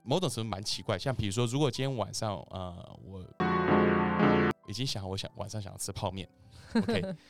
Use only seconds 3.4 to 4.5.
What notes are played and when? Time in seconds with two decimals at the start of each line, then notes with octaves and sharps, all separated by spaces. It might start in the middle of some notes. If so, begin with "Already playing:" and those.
Already playing: F2 D3 F3 G#3 F#4
3.68 F2 D3 F3 G#3
4.19 F2 D3 F3 G#3